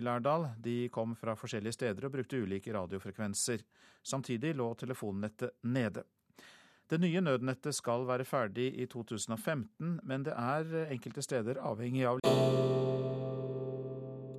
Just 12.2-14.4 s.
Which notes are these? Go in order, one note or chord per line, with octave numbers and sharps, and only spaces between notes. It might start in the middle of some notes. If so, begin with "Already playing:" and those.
A#1 C3 G3 A3